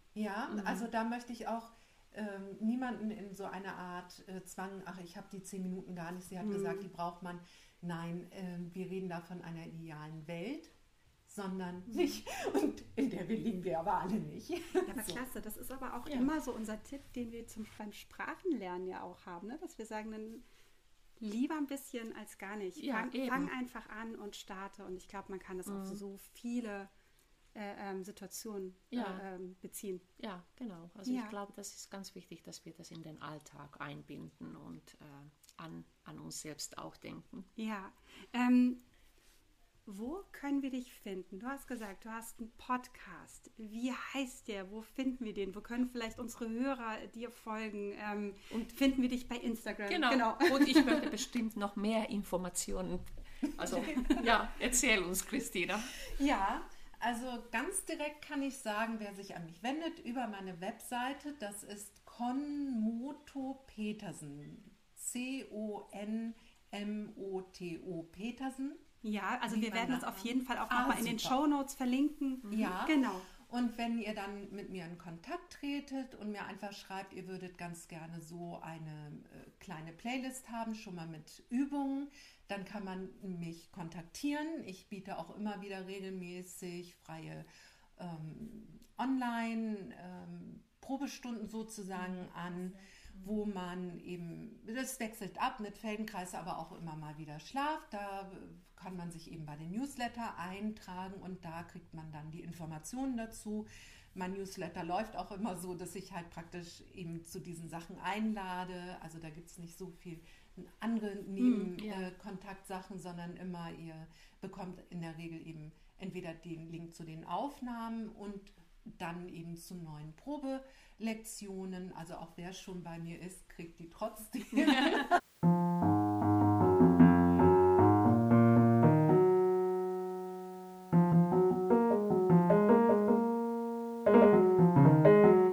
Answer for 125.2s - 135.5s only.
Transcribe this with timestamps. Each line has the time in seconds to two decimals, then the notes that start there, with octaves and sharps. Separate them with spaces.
125.43 F3
125.82 G#2
126.22 G#2
126.41 G#2
126.60 F#2
126.80 F2
127.00 F2
127.39 F#2
127.78 G#2
128.05 A#2
128.31 A#2
128.56 A#2
128.83 D#3
129.09 F#3
130.92 F3
131.12 F3
131.32 F#3
131.51 F#3
131.70 A#3
131.90 G#3
132.10 F#3
132.30 F3
132.50 G#3
132.69 A#3
132.89 G#3
133.08 A#3
134.06 G#3
134.14 A#3
134.22 G#3
134.33 F#3
134.59 F3
134.76 C#3
134.85 D#3
135.05 G#3
135.24 F#3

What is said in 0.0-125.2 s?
Ja, also da möchte ich auch ähm, niemanden in so eine Art äh, Zwang, ach, ich habe die zehn Minuten gar nicht, sie hat gesagt, die braucht man. Nein, ähm, wir reden da von einer idealen Welt, sondern nicht, und in der wir liegen wir aber alle nicht. Ja, aber klasse. Das ist aber auch Ja. immer so unser Tipp, den wir zum, beim Sprachenlernen ja auch haben, ne? dass wir sagen, dann lieber ein bisschen als gar nicht. Ja, fang, fang einfach an und starte. Und ich glaube, man kann das auf so viele äh, ähm, Situationen Ja. äh, ähm, beziehen. Ja, genau. Also Ja. ich glaube, das ist ganz wichtig, dass wir das in den Alltag einbinden und äh, an, an uns selbst auch denken. Ja. Ähm, wo können wir dich finden? Du hast gesagt, du hast einen Podcast. Wie heißt der? Wo finden wir den? Wo können vielleicht unsere Hörer dir folgen? Ähm, und finden wir dich bei Instagram? Genau. Und ich möchte bestimmt noch mehr Informationen. Also, ja, erzähl uns, Christina. Ja, also ganz direkt kann ich sagen, wer sich an mich wendet, über meine Webseite, das ist Konmoto Petersen. C-O-N-M-O-T-O Petersen. Ja, also wir werden uns nachmacht. auf jeden Fall auch Ah, nochmal in den. Show Notes verlinken. Ja. Genau. Und wenn ihr dann mit mir in Kontakt tretet und mir einfach schreibt, ihr würdet ganz gerne so eine äh, kleine Playlist haben, schon mal mit Übungen, dann kann man mich kontaktieren. Ich biete auch immer wieder regelmäßig freie ähm, Online ähm, Probestunden sozusagen an, wo man eben, das wechselt ab mit Feldenkreis, aber auch immer mal wieder Schlaf. Da kann man sich eben bei den Newsletter eintragen und da kriegt man dann die Informationen dazu. Mein Newsletter läuft auch immer so, dass ich halt praktisch eben zu diesen Sachen einlade. Also da gibt es nicht so viel andere Nebenkontaktsachen, ja. äh, Kontaktsachen, sondern immer ihr bekommt in der Regel eben entweder den Link zu den Aufnahmen und dann eben zu neuen Probelektionen. Also auch wer schon bei mir ist, kriegt die trotzdem.